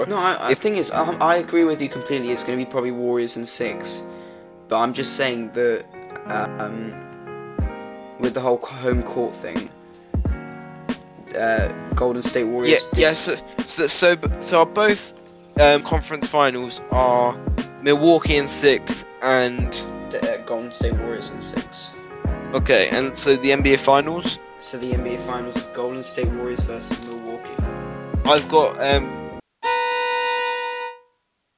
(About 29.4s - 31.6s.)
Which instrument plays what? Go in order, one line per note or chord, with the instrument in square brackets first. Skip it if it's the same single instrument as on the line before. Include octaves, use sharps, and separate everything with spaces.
[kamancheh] B4 A#5